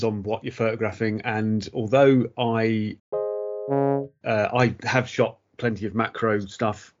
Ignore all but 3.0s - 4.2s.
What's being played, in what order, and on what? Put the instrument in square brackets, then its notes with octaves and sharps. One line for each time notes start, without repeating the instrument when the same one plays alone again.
[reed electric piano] G#4 C5 D#5
[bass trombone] C#3